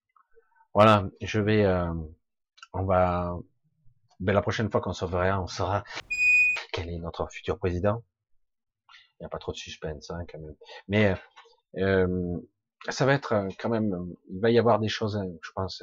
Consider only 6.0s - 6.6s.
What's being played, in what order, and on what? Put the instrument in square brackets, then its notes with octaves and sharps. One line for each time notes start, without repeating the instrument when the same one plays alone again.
[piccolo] D#7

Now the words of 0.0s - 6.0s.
Voilà, je vais, euh, on va, ben, la prochaine fois qu'on se verra, on saura